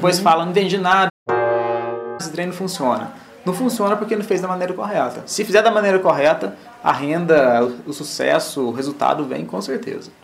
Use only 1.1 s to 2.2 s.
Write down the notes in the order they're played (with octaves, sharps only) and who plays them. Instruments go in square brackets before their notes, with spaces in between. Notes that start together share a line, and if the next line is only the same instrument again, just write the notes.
[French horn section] A#2 [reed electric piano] F#4 A#4 [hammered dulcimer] G#4 C5 D5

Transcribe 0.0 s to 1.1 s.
depois fala não entendi nada,